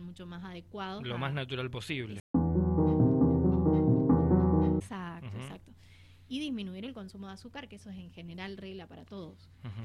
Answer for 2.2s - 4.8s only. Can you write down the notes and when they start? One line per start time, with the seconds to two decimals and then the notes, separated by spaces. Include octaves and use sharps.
2.34 E2
2.55 F#3
2.78 D#3
3.00 C3
3.21 E2
3.44 F#3
3.66 D#3
3.87 C3
4.09 E2
4.31 F#3
4.52 D#3